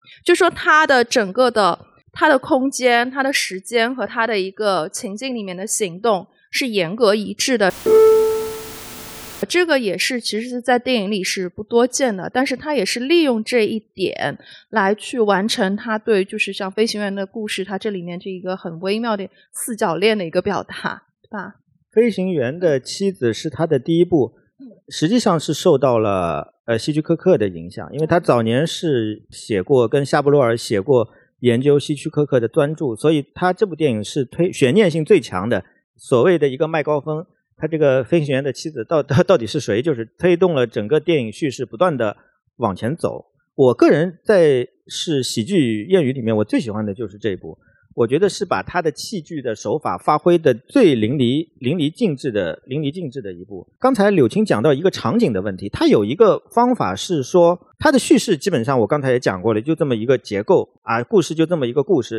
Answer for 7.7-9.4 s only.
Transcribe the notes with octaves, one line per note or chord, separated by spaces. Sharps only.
A4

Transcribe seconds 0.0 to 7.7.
就说它的整个的它的空间、它的时间和它的一个情境里面的行动是严格一致的。